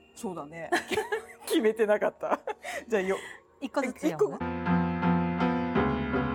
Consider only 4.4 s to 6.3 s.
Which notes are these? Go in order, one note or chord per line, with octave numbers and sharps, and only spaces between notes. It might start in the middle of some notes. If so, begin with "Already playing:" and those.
Already playing: F2 F3 B3
F2 F3 B3
F2 F3 B3
F2 F3 B3
D2 C#3 G#3 B3
C#3 G#3 B3